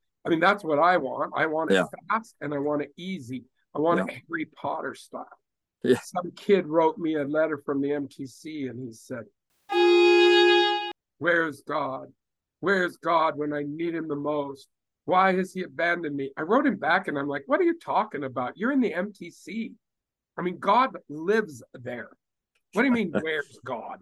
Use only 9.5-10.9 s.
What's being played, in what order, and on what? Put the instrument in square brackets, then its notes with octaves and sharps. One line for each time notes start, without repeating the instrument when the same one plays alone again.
[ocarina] F4 [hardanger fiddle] G#4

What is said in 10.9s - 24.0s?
Where's God? Where's God when I need him the most? Why has he abandoned me? I wrote him back and I'm like, What are you talking about? You're in the MTC. I mean, God lives there. What do you mean, where's God?